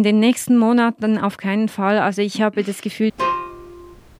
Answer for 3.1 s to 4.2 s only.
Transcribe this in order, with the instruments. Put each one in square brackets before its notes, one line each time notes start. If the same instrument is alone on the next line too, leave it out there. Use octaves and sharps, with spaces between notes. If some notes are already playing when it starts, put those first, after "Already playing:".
[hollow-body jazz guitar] F4 G4 C5 D#5 C6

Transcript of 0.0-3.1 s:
den nächsten Monaten auf keinen Fall. Also ich habe das Gefühl,